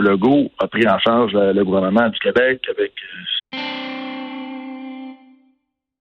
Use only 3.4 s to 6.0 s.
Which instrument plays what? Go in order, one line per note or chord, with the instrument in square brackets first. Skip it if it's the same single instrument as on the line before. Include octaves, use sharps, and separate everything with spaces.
[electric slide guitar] C4 D4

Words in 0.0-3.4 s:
Legault a pris en charge le, le gouvernement du Québec avec euh,